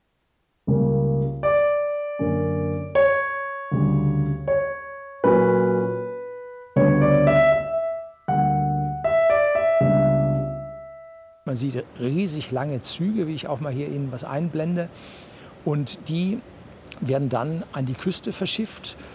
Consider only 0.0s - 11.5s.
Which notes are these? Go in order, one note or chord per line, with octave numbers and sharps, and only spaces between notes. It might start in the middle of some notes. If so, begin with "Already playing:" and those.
C#2 C#3 G3 A#3
D5
F#2 D3 A#3 C#4
C#5
D2 C#3 G3
C#5
A#2 F#3 C#4 B4
D2 C#3 G3 B3 D4 C#5
D5
E5
E5
D2 D3 G3 A#3 F#5
E5
D5
E5
C#2 C#3 G3 B3 D4 E5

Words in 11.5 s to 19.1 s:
Man sieht riesig lange Züge, wie ich auch mal hier Ihnen was einblende. Und die werden dann an die Küste verschifft.